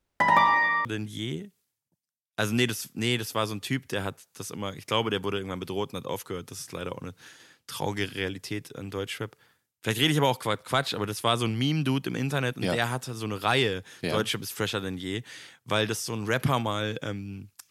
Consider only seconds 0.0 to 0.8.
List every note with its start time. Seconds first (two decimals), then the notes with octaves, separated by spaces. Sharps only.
0.20 B5
0.28 A#5
0.36 D6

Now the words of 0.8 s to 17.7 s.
denn je. Also nee, das, nee, das war so ein Typ, der hat das immer, ich glaube, der wurde irgendwann bedroht und hat aufgehört. Das ist leider auch eine traurige Realität an Deutschrap. Vielleicht rede ich aber auch Qua- Quatsch, aber das war so ein Meme-Dude im Internet und Ja. der hatte so eine Reihe, Ja. Deutschrap ist fresher denn je, weil das so ein Rapper mal ähm,